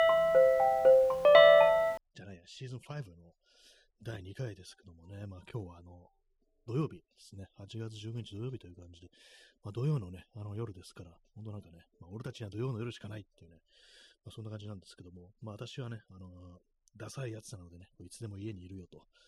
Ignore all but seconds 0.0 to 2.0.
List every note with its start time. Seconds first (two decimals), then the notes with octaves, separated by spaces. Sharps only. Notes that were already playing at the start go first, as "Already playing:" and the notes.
Already playing: E5
0.09 C6
0.35 C5
0.60 G5
0.85 C5
1.10 C6
1.25 D5
1.35 E5 C6
1.60 A5